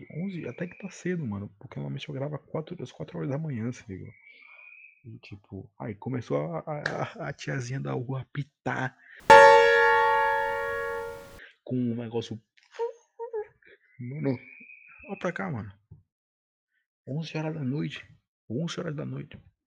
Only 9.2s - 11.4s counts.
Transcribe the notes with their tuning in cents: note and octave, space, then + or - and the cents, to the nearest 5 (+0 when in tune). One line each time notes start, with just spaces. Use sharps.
A#4 +0 C#5 +0 A5 +0